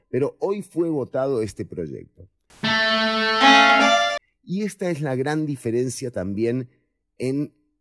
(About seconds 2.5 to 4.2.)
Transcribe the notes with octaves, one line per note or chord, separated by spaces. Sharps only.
A3
C#4 F5
D5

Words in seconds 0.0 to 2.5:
Pero hoy fue votado este proyecto.